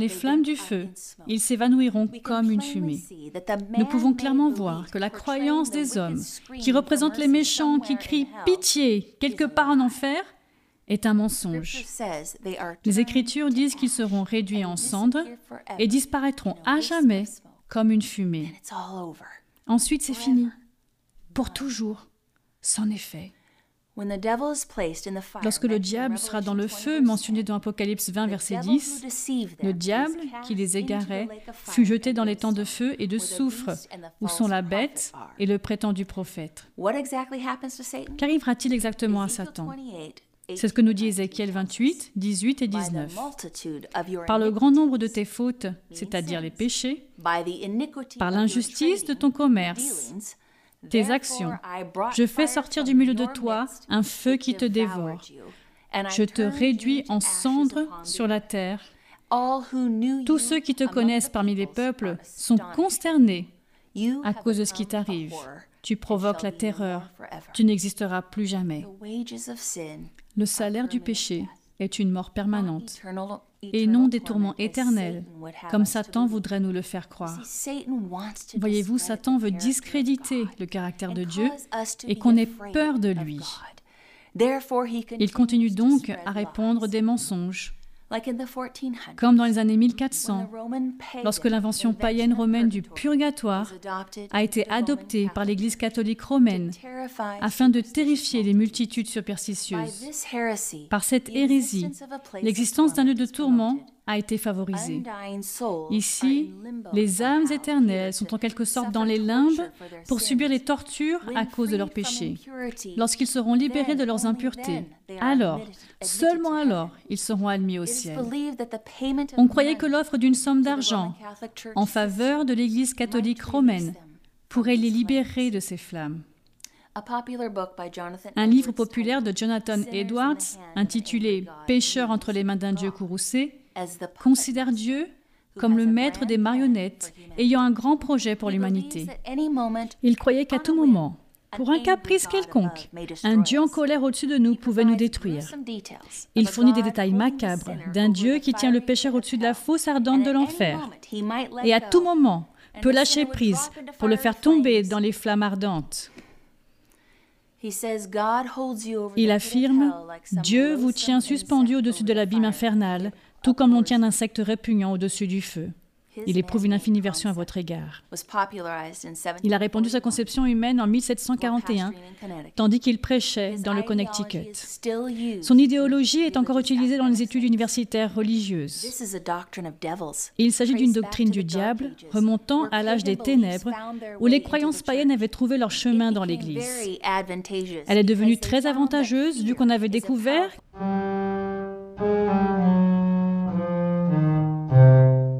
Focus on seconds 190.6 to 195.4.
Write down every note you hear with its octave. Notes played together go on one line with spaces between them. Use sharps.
G3
G#3
G3
F#3
F3
D#3
C3